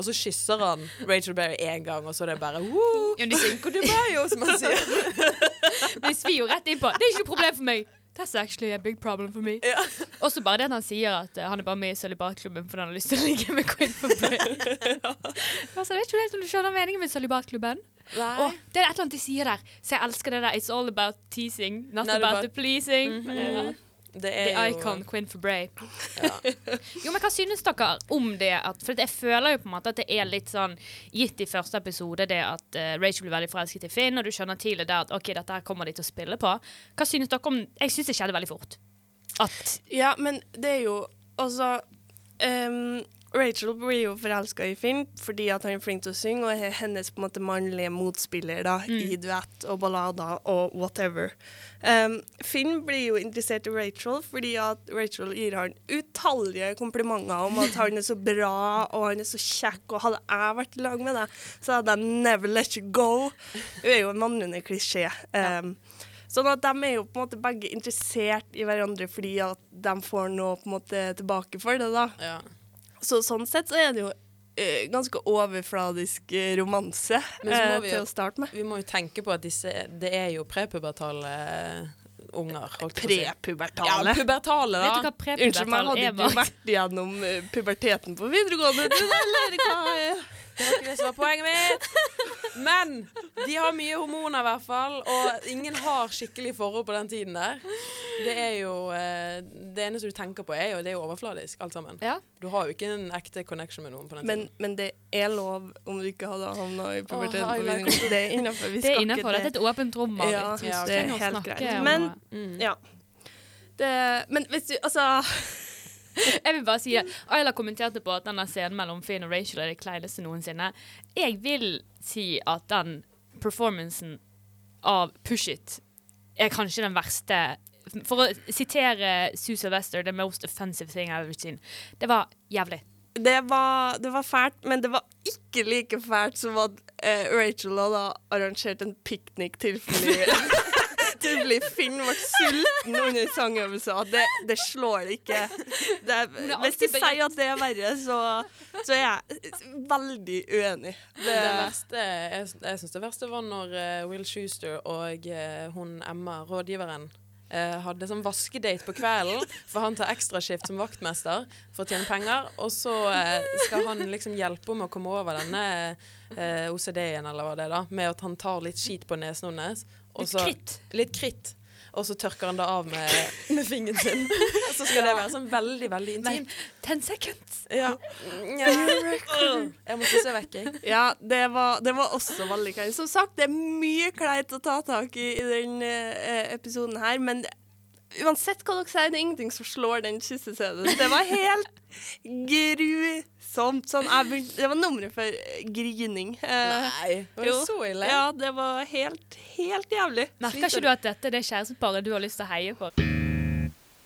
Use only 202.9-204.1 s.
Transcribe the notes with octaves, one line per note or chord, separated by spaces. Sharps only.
D#2 G#2 C#3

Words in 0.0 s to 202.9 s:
Og så kysser han Rachel Berry én gang, og så er det bare Woo, Ja, de synker Cinco de Mayo, som han sier. Vi svir jo rett innpå. Det er ikke noe problem for meg. That's actually a big problem for me. Ja. Også bare det at han sier at uh, han er bare med i sølibatklubben fordi han har lyst til å ligge med Queen for Blay. altså, jeg vet ikke helt om du skjønner meningen med sølibatklubben. Oh, det er et eller annet de sier der. Så jeg elsker det der. It's all about teasing, not er about bare- the pleasing. Mhm. Ja. Det The er jo icon Quinn for Bray. Ja. Jo, men Hva synes dere om det? At, for jeg føler jo på en måte at det er litt sånn gitt i første episode, det at uh, Rachel blir veldig forelsket i Finn, og du skjønner tidlig der at OK, dette her kommer de til å spille på. Hva synes dere om Jeg synes det skjedde veldig fort. At Ja, men det er jo Altså ehm, Rachel blir jo forelska i Finn fordi at han er flink til å synge, og er hennes på en måte mannlige motspiller da, i duett og ballader og whatever. Um, Finn blir jo interessert i Rachel fordi at Rachel gir han utallige komplimenter om at han er så bra og han er så kjekk, og hadde jeg vært i lag med deg, så hadde jeg never let you go. Hun er jo en manglende klisjé. Ehm, Sånn at de er jo på en måte begge interessert i hverandre fordi at de får noe på en måte tilbake for det, da. Ja. Så sånn sett så er det jo eh, ganske overfladisk eh, romanse Men så må eh, vi til jo- å starte med. Vi må jo tenke på at disse Det er jo prepubertale unger. på å si. Ja, pubertale, pubertale, Vet du hva prepubertale er? Unnskyld men hadde du vært gjennom eh, puberteten på videregående? Du, eller hva er Det var ikke det som var poenget mitt. Men de har mye hormoner, i hvert fall. Og ingen har skikkelig forhold på den tiden der. Det er jo eh, Det eneste du tenker på, er jo det er jo overfladisk, alt sammen. Ja. Du har jo ikke en ekte connection med noen på den men, tiden. men det er lov om du ikke hadde havna i puberteten. Oh, like. Det er innafor. Vi Det er skal innafor. Dette er et åpent rom. Ja, ja, det er helt greit. Men- Mm. Ja. Det, men hvis du Altså Jeg vil bare si at Ayla kommenterte på at denne scenen mellom Finn og Rachel er det kleineste noensinne. Jeg vil si at den performancen av Push It er kanskje den verste. For å sitere Sue Sylvester, 'the most offensive thing I've ever seen'. Det var jævlig. det var, det var fælt, men det var ikke like fælt som at eh, Rachel hadde arrangert en piknik tilfeldig tydelig Finn ble sulten under sangøvelser. Det, det slår ikke. Det, hvis de sier at det er verre, så, så er jeg veldig uenig. Det, Det verste, jeg, jeg syns det verste var når eh, Will Schuster og eh, hun Emma, rådgiveren, eh, hadde sånn vaskedate på kvelden, for han tar ekstraskift som vaktmester for å tjene penger. Og så skal han liksom hjelpe henne med å komme over denne eh, OCD-en, eller hva det er, da, med at han tar litt skit på nesen hennes. Og Litt kritt. Litt kritt. Og så tørker han det av med, med fingeren sin. Og så skal det være sånn veldig, veldig intimt. Ten seconds. Ja. ja. Jeg måtte se vekk, jeg. ja, det var, det var også veldig kleint. Som sagt, det er mye kleint å ta tak i i den eh, episoden her, men uansett hva dere sier, det er ingenting som slår den kyssescenen. Det var helt grusomt. Sånn, jeg det var nummeret for eh, grining. Eh, Nei, var det jo. så ille? Ja, det var helt, helt jævlig. Merker ikke du at dette er det kjæresteparet du har lyst til å heie på